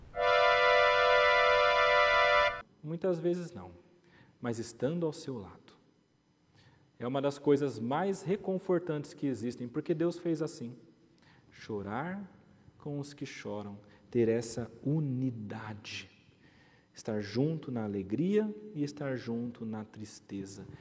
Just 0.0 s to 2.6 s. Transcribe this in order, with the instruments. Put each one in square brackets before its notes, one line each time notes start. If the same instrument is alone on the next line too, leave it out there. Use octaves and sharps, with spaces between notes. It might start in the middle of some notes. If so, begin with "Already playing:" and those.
[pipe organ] B4 D5 E5 F5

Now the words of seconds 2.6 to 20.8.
Muitas vezes não. Mas estando ao seu lado. É uma das coisas mais reconfortantes que existem, porque Deus fez assim: chorar com os que choram, ter essa unidade estar junto na alegria e estar junto na tristeza